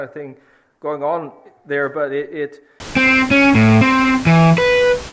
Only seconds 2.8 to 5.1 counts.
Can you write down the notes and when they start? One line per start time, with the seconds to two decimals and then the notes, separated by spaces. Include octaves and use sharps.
2.96 C4
3.31 C#4
3.55 A2
3.81 C4
4.26 E3
4.58 B4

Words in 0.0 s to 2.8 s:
of thing going on there, but it, it,